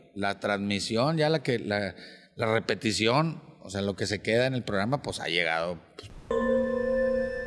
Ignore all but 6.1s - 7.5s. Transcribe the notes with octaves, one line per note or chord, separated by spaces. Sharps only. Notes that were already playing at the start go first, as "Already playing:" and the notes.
A#3 B4 C5 A6